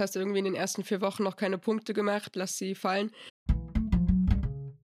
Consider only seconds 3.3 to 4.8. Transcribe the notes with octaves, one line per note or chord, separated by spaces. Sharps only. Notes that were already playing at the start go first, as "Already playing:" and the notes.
E3 A#3
A3
F3 F#3
F#3
C#2 G3
C#3